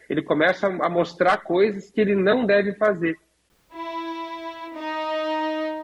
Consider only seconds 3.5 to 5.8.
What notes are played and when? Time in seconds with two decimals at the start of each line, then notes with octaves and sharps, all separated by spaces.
3.75 E4
4.76 D#4